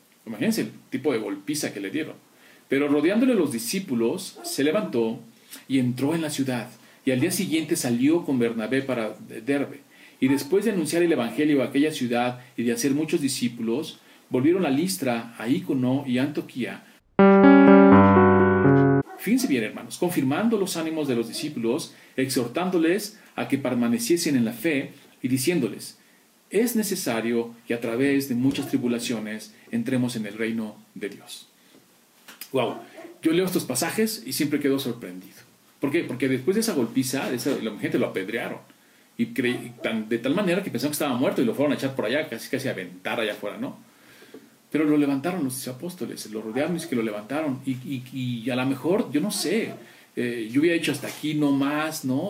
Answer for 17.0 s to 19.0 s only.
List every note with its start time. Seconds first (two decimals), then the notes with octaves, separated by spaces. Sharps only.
17.19 G3
17.43 C#4
17.67 G3
17.92 G2
18.16 F#4
18.40 F#4
18.64 C#3